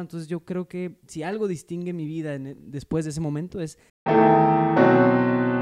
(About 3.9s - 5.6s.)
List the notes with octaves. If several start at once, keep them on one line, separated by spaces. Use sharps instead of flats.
E2 D#3 A3 E4 A4
B2 F#3 C4 F#4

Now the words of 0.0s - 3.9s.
Entonces yo creo que si algo distingue mi vida el- después de ese momento es